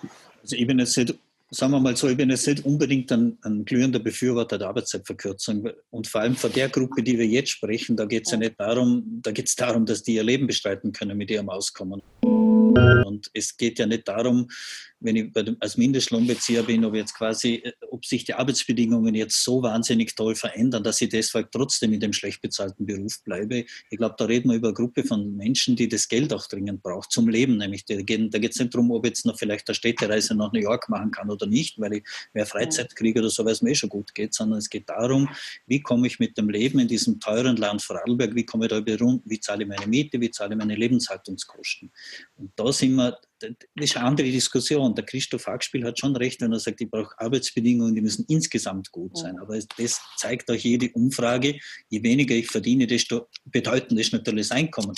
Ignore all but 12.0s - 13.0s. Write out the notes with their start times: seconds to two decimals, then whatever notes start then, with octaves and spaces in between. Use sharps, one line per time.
12.23 A3 B3
12.76 F#2 A#2 F#4 D#5 F6 G6